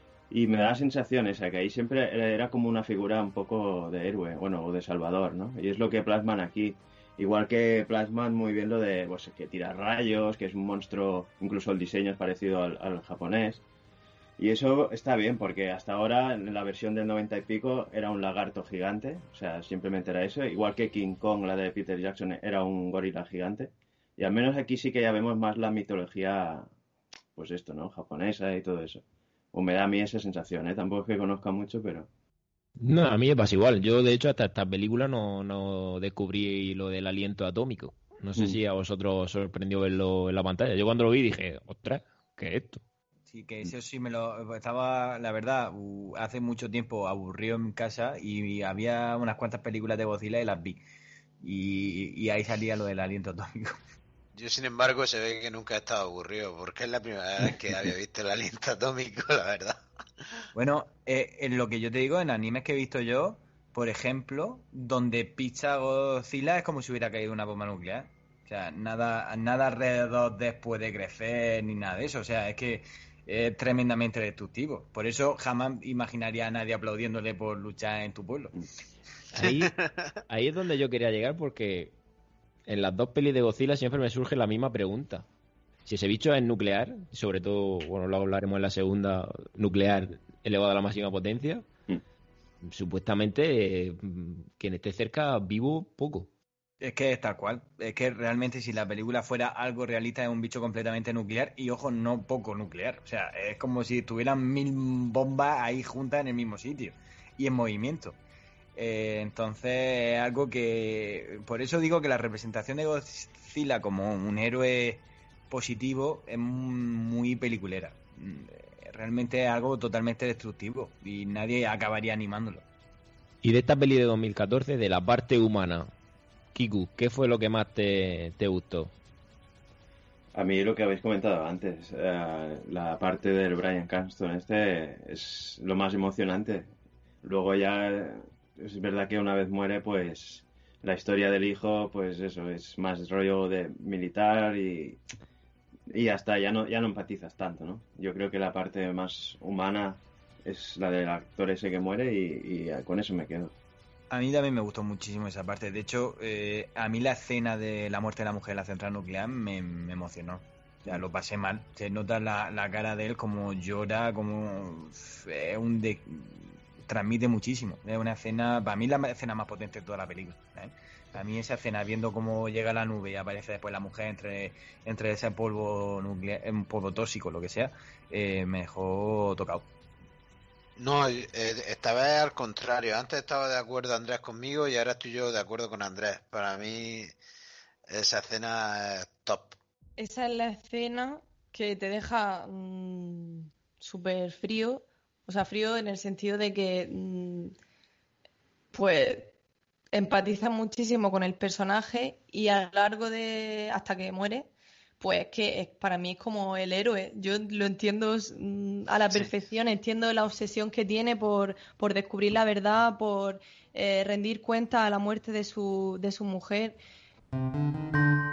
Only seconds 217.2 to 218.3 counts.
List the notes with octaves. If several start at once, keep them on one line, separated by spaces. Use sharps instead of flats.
C3
D3
D#3
D3 C6 G6 A#6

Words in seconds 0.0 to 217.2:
Y me da la sensación esa, que ahí siempre era como una figura un poco de héroe, bueno, o de salvador, ¿no? Y es lo que plasman aquí. Igual que plasman muy bien lo de pues, que tira rayos, que es un monstruo, incluso el diseño es parecido al, japonés. Y eso está bien, porque hasta ahora, en la versión del 90 y pico, era un lagarto gigante, o sea, simplemente era eso. Igual que King Kong, la de Peter Jackson, era un gorila gigante. Y al menos aquí sí que ya vemos más la mitología, pues esto, ¿no? Japonesa y todo eso. O me da a mí esa sensación, ¿eh? Tampoco es que conozca mucho, pero... No, a mí me pasa igual. Yo, de hecho, hasta esta película no, no descubrí lo del aliento atómico. No sé Mm. si a vosotros os sorprendió verlo en la pantalla. Yo cuando lo vi dije, ostras, ¿qué es esto? Sí, que eso sí me lo estaba, la verdad, hace mucho tiempo aburrido en casa y había unas cuantas películas de Godzilla y las vi. Y, y ahí salía lo del aliento atómico. Yo, sin embargo, se ve que nunca he estado aburrido, porque es la primera vez que había visto el aliento atómico, la verdad. Bueno, eh, en lo que yo te digo, en animes que he visto yo, por ejemplo, donde picha Godzilla es como si hubiera caído una bomba nuclear. O sea, nada, nada alrededor después de crecer ni nada de eso. O sea, es que es tremendamente destructivo. Por eso jamás imaginaría a nadie aplaudiéndole por luchar en tu pueblo. Ahí, ahí es donde yo quería llegar porque en las dos pelis de Godzilla siempre me surge la misma pregunta. Si ese bicho es nuclear, sobre todo, bueno, lo hablaremos en la segunda, nuclear elevado a la máxima potencia, Mm. supuestamente eh, quien esté cerca vivo, poco. Es que es tal cual. Es que realmente si la película fuera algo realista es un bicho completamente nuclear y ojo, no poco nuclear. O sea, es como si tuvieran mil bombas ahí juntas en el mismo sitio y en movimiento. Eh, entonces es algo que... Por eso digo que la representación de Godzilla como un héroe positivo es muy peliculera. Mm, Realmente es algo totalmente destructivo y nadie acabaría animándolo. Y de esta peli de 2014, de la parte humana, Kiku, ¿qué fue lo que más te, te gustó? A mí lo que habéis comentado antes, eh, la parte del Brian Cranston este es lo más emocionante. Luego ya es verdad que una vez muere, pues la historia del hijo, pues eso, es más rollo de militar y, y hasta ya no, ya no empatizas tanto, ¿no? Yo creo que la parte más humana es la del actor ese que muere y, y con eso me quedo. A mí también me gustó muchísimo esa parte. De hecho, eh, a mí la escena de la muerte de la mujer en la central nuclear me, me emocionó. O sea, lo pasé mal. Se nota la, la cara de él como llora, como... Es un de... Transmite muchísimo. Es una escena... Para mí la escena más potente de toda la película. ¿eh? Para mí esa escena, viendo cómo llega la nube y aparece después la mujer entre, entre ese polvo nuclear, un polvo tóxico, lo que sea, eh, me dejó tocado. No, eh, esta vez al contrario. Antes estaba de acuerdo Andrés conmigo y ahora estoy yo de acuerdo con Andrés. Para mí esa escena es top. Esa es la escena que te deja mm, súper frío. O sea, frío en el sentido de que, mm, pues, empatizas muchísimo con el personaje y a lo largo de, hasta que muere, pues que es- para mí es como el héroe. Yo lo entiendo mm, a la Sí. perfección, entiendo la obsesión que tiene por, por descubrir la verdad, por eh, rendir cuenta a la muerte de su, de su mujer.